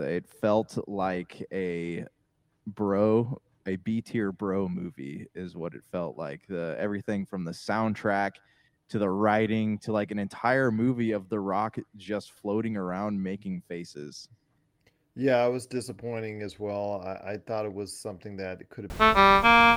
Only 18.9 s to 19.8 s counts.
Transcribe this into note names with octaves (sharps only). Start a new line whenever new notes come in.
A3
G3
A#3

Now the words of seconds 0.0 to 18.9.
it felt like a bro, a B tier bro movie is what it felt like. The everything from the soundtrack to the writing to like an entire movie of The Rock just floating around making faces. Yeah, it was disappointing as well. I, I thought it was something that it could have